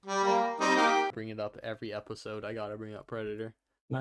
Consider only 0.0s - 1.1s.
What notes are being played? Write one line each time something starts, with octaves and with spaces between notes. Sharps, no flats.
G3
G3 A#3
G3 C4 D#4
A#3 D#4 G4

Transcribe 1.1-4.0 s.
bring it up every episode. I gotta bring up Predator. No,